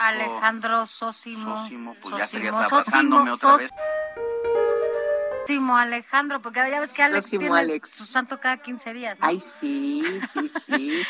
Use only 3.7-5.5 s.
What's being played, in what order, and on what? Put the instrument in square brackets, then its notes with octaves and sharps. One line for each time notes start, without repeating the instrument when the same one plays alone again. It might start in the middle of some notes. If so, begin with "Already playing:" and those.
Already playing: [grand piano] G5
[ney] D#5
[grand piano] A#4
A#4
[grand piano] G#4 [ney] D5
[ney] D5
D#5
D5
[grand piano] C5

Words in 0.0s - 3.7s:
Alejandro Sósimo. Sósimo, pues ya Sósimo, estarías abrazándome Sósimo, otra vez.